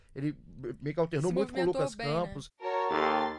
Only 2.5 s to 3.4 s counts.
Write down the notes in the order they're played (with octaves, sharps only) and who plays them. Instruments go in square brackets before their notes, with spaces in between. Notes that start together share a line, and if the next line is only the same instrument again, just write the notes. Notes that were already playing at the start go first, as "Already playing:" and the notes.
[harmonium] F#4 A5 [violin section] A#4 C#5
[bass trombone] D#2 [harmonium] G4 A4 [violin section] C6 A6